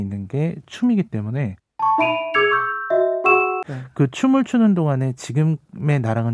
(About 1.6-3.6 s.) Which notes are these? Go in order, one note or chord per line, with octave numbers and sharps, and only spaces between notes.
A5 C#6
D#4 E5 B5 D7 D#7 F7
G#4 D6 E6 G#6 C#7 F7
C#6 E6 G6
F#4 D#5 E5
F#4 G#4 F#5 C#6 E6 E7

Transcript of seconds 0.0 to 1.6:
있는 게 춤이기 때문에